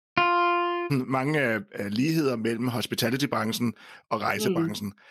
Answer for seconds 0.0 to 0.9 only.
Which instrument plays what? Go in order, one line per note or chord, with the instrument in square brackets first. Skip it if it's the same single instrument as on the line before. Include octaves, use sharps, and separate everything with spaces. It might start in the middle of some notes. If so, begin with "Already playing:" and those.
[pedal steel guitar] F4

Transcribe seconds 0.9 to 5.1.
mange uh, ligheder mellem hospitality-branchen og rejsebranchen,